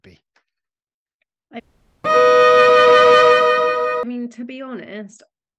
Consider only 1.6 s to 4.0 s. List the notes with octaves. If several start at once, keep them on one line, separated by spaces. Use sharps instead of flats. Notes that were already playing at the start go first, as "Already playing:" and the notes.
B4 D#5